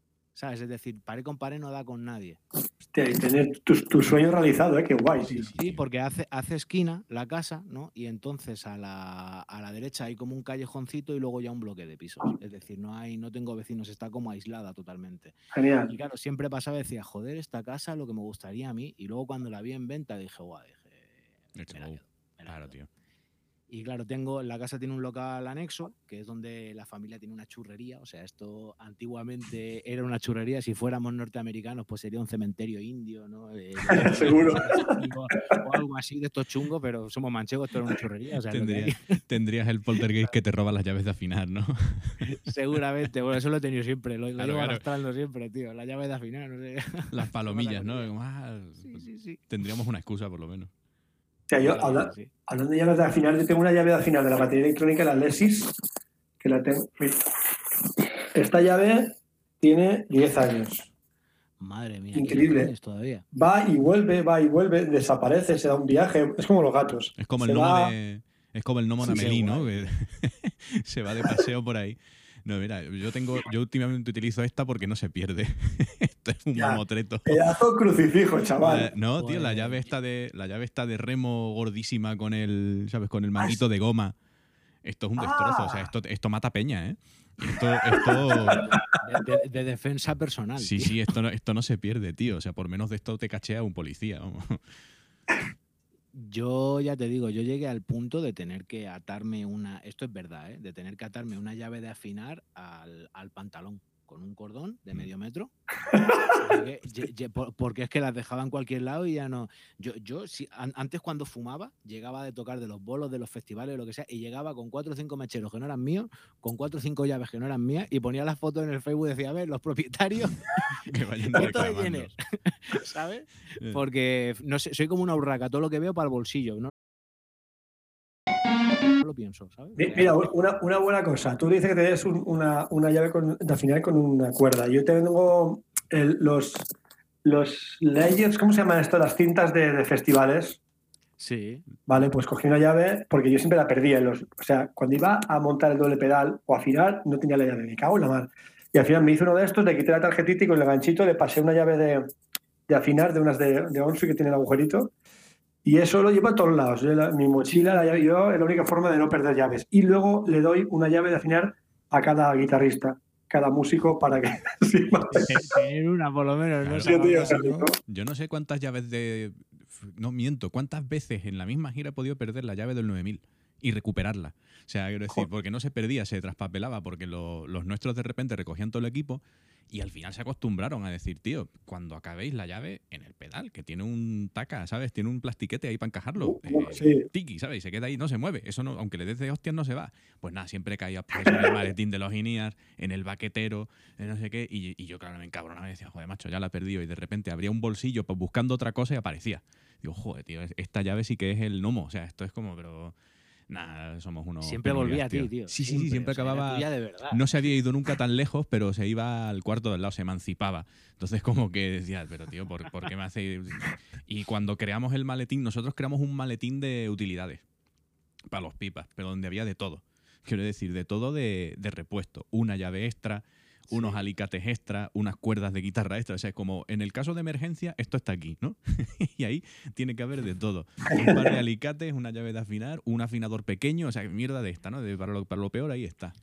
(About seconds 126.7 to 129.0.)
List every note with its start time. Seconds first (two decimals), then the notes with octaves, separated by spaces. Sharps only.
128.28 F#5
128.45 A#3
128.70 D5
128.82 C#4